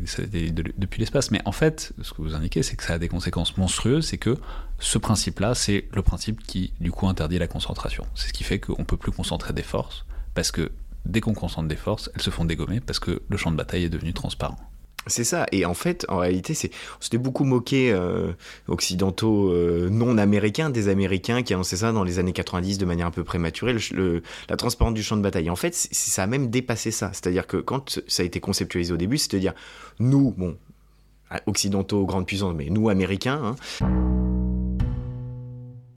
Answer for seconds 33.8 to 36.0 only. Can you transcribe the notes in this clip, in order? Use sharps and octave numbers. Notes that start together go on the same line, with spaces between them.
B1
B2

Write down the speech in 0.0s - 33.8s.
des satellites depuis l'espace, mais en fait, ce que vous indiquez, c'est que ça a des conséquences monstrueuses, c'est que ce principe-là, c'est le principe qui, du coup, interdit la concentration. C'est ce qui fait qu'on peut plus concentrer des forces, parce que dès qu'on concentre des forces, elles se font dégommer parce que le champ de bataille est devenu transparent. C'est ça. Et en fait, en réalité, c'est, on s'était beaucoup moqué euh, occidentaux euh, non américains, des Américains qui annonçaient ça dans les années 90 de manière un peu prématurée, la transparence du champ de bataille. en fait, ça a même dépassé ça. C'est-à-dire que quand ça a été conceptualisé au début, c'est-à-dire nous, bon, occidentaux, grandes puissances, mais nous, Américains, hein,